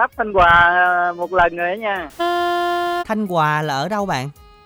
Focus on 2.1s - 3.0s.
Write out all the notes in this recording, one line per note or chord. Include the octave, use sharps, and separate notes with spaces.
F4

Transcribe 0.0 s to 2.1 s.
ấp Thanh Hòa à, một lần rồi đó nha.